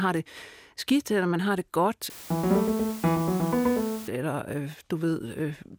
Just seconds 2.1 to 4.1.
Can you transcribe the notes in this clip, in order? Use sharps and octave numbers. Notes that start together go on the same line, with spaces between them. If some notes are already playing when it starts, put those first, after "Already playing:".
E3
F#3
G3
A3
A3
A3
E3
E3
F#3
E3
B3
B3
A3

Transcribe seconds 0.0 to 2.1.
har det skidt, eller man har det godt,